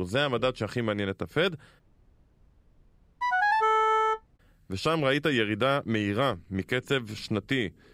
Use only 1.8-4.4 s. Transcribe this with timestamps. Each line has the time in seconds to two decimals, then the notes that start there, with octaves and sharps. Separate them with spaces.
3.22 B5
3.32 F#5
3.41 G#5
3.51 A5
3.61 A4